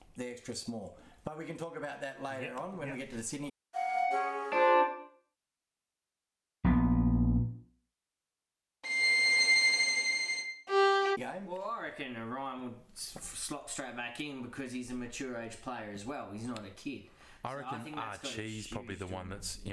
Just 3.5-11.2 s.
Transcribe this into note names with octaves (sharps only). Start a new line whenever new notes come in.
F5 F#5
C#4 G#4
D4 F4 C5
A#1 B3
C7
G4